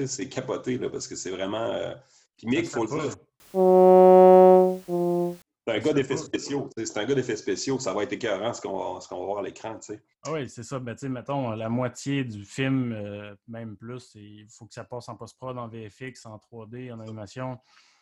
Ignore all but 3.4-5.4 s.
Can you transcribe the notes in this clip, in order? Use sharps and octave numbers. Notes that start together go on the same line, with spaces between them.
F#3
F3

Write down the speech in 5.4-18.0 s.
c'est un gars d'effets spéciaux, c'est un gars d'effets spéciaux, ça va être écœurant ce qu'on va, va voir à l'écran. Ah oui, c'est ça. Ben, tu sais, mettons, la moitié du film, euh, même plus, il faut que ça passe en post-prod, en VFX, en 3D, en animation.